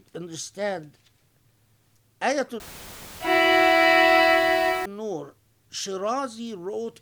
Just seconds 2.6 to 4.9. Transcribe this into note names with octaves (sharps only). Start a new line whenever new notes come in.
E4 F#4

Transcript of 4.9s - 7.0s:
Nur, Shirazi wrote